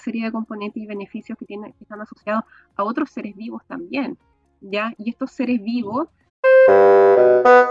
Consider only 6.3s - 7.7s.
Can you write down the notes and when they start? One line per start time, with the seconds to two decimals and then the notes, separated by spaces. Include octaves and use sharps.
6.44 C5
6.67 G2
7.16 B2
7.45 B3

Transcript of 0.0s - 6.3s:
serie de componentes y beneficios que, tienen, están asociados a otros seres vivos también, ¿ya? Y estos seres vivos